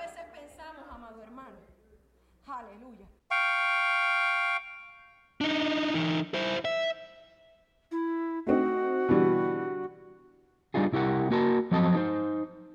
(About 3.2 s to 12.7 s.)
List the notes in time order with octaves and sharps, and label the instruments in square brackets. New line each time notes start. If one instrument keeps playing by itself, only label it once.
[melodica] F5 G5 C#6
[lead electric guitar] D4 D#4
E3 D#4
E4 C5
E5
[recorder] E4
[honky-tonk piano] A3 C4 D#4 [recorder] F#4
[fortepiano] B2 E3 [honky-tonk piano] D3 G3
[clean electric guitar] G3 D4 D#4 F4 G#4
C2 E4 G4 A#4 F#5
A#3 F#4 A#4 A5
F3 F#3 C4 A4 D#5 A5
D#4 C5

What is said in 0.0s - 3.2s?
veces pensamos, amado hermano, aleluya,